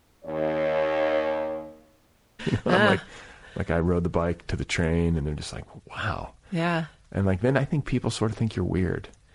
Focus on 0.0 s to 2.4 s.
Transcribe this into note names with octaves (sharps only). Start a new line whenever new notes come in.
D#2 C#5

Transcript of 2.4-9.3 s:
You know, I'm Ah. like, like I rode the bike to the train, and they're just like, "Wow," yeah, and like then I think people sort of think you're weird.